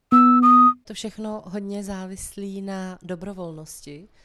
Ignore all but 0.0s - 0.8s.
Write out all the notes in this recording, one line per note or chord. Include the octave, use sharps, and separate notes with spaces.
B3 E6
D#6